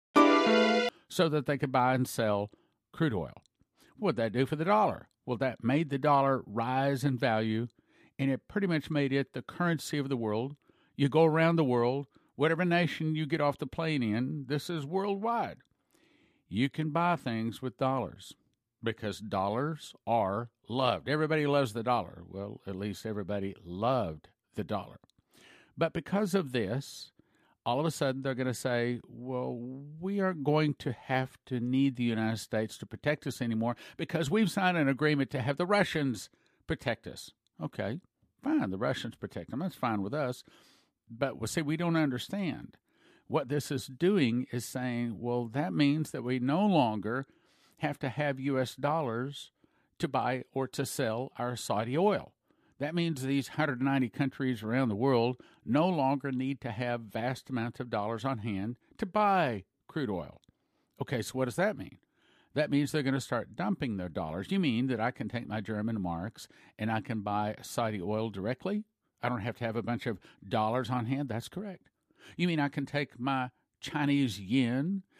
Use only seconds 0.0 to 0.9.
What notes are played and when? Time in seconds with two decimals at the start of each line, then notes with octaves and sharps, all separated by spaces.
0.16 G#3 D4 E4 G4 B4 F5 D6
0.46 A3